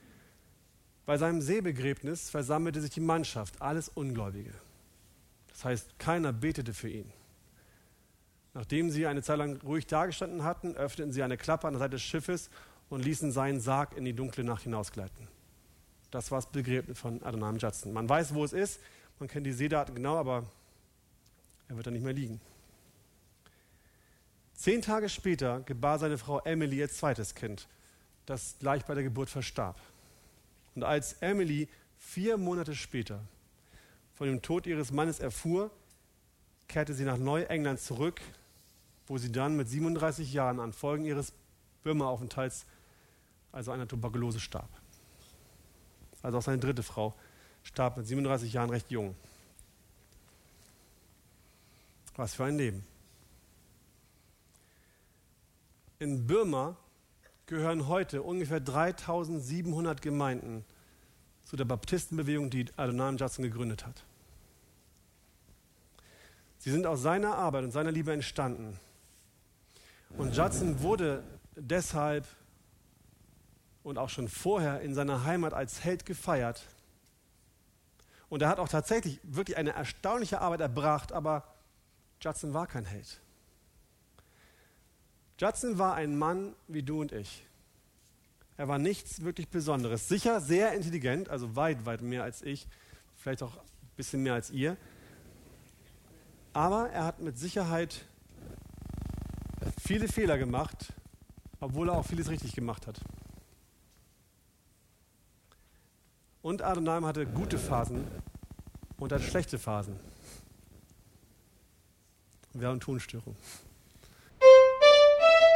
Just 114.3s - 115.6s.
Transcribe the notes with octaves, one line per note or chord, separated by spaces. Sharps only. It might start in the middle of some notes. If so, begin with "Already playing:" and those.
C5
D5
E5